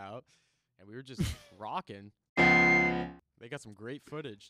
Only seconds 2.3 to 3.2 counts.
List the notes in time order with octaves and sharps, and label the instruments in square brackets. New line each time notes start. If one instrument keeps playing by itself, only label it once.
[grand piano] C#2 F3 B3 [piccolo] C7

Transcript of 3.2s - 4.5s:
They got some great footage